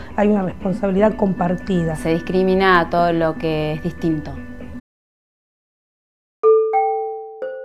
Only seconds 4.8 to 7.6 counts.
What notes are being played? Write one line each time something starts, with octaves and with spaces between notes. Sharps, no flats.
A4
G5
C5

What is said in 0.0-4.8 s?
Hay una responsabilidad compartida. Se discrimina a todo lo que es distinto.